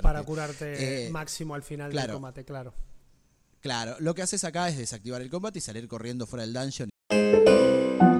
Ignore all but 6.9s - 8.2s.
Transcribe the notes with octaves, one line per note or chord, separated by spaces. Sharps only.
G#2 C5
A4
C2 G3 B4 C5
F3 B3 F#5